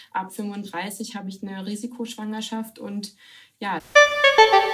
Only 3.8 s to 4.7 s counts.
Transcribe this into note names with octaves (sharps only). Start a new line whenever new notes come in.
D5
C#5
A4
G4